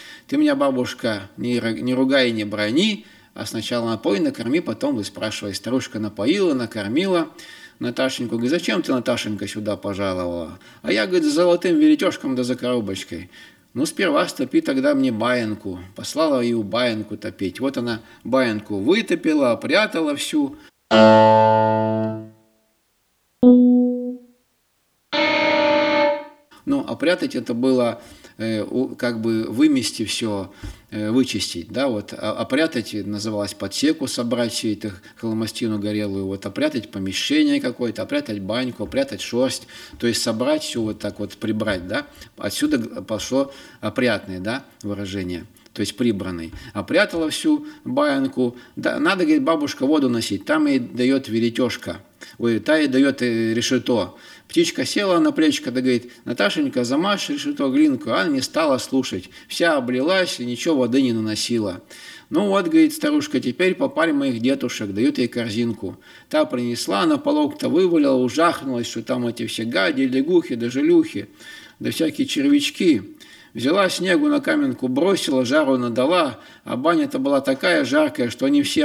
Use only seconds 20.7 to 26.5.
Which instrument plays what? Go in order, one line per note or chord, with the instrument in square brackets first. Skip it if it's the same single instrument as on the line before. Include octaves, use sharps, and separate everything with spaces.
[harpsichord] A2 A3
[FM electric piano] B3
[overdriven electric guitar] D4 D#4